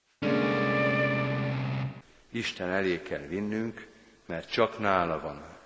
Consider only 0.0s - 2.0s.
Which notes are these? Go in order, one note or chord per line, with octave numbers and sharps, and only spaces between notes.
C2 D3 G#3 A#3 C#4 D5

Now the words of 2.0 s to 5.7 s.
Isten elé kell vinnünk, mert csak nála van